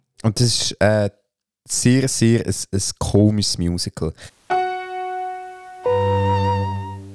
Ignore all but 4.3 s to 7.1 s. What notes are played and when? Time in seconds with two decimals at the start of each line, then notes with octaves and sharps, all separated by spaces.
4.50 F#4 F#5
5.86 G2 B4 A#5